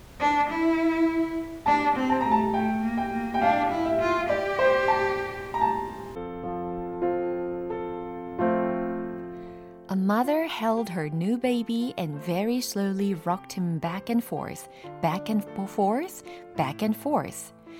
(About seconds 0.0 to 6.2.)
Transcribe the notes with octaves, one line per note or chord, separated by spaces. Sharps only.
D4
E4
D4 A5
C4
A5
A3 A#5
A5
A3 G5
A#3
G5
A#3
G5
D4 F5
E4
E5
F4
G4 D5
C5
A5
A#5
A5